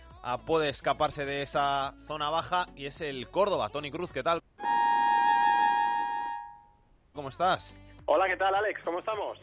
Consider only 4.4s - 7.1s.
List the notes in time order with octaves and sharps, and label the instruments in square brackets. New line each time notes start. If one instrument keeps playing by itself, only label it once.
[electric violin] G#5 A#5